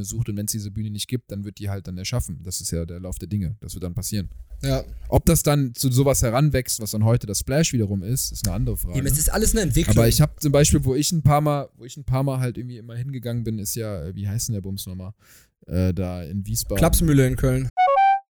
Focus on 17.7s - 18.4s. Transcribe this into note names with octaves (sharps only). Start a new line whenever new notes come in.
F#5
C#5
G5